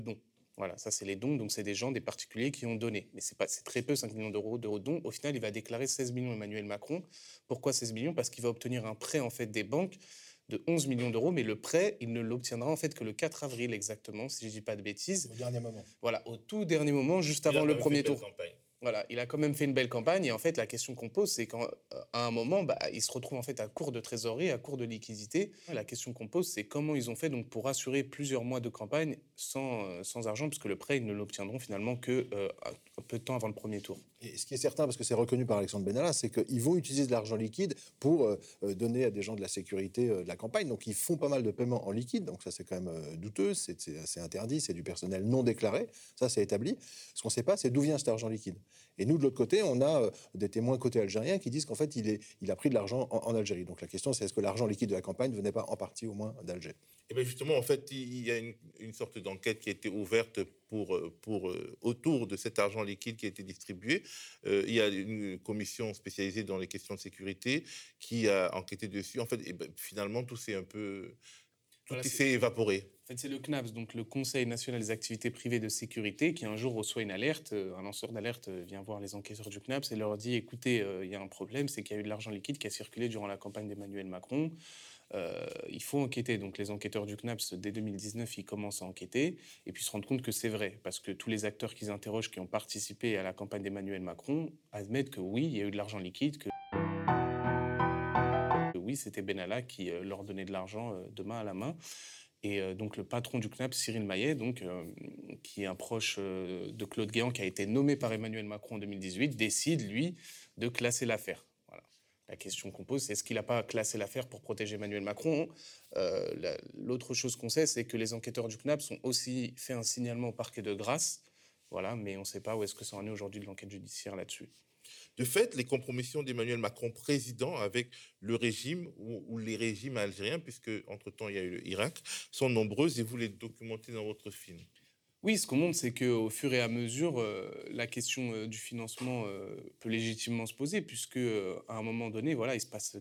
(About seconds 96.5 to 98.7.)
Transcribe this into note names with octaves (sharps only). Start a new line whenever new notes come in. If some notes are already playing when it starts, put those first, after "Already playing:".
Already playing: G5
G2 E3
E2 B2 F#5 A5
E2 B2
E2 B2 G5 B5
E2 B2 F#5 A5
E5 G5
E3 F#5 A5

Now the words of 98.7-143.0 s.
oui, c'était Benalla qui leur donnait de l'argent de main à la main. Et euh, donc le patron du CNAP, Cyril Maillet, donc, euh, qui est un proche euh, de Claude Guéant, qui a été nommé par Emmanuel Macron en 2018, décide, lui, de classer l'affaire. Voilà. La question qu'on pose, c'est est-ce qu'il n'a pas classé l'affaire pour protéger Emmanuel Macron? L'autre chose qu'on sait, c'est que les enquêteurs du CNAP ont aussi fait un signalement au parquet de Grasse, voilà, mais on ne sait pas où est-ce que ça en est aujourd'hui de l'enquête judiciaire là-dessus. De fait, les compromissions d'Emmanuel Macron président avec le régime ou, les régimes algériens, puisque entre-temps il y a eu l'Irak, sont nombreuses et vous les documentez dans votre film. Oui, ce qu'on montre, c'est qu'au fur et à mesure, euh, la question euh, du financement euh, peut légitimement se poser, puisque à un moment donné, voilà, il se passe